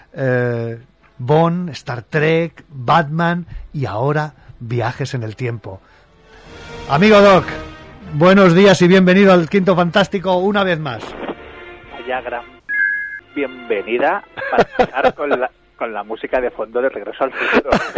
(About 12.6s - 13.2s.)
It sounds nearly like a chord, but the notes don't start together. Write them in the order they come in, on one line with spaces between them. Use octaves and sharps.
G#6 C7 G6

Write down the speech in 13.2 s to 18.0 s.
bienvenida para empezar con la, con la música de fondo de Regreso al Futuro.